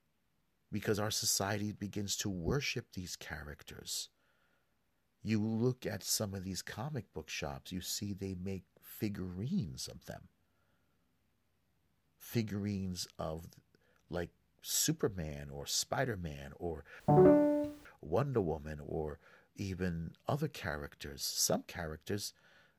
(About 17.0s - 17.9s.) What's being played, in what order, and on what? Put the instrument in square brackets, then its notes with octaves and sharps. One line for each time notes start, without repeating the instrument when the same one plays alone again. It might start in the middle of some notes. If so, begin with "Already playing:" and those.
[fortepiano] D3
F#3
D4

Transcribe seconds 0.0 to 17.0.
because our society begins to worship these characters, you look at some of these comic book shops, you see they make figurines of them. Figurines of like Superman or Spider Man or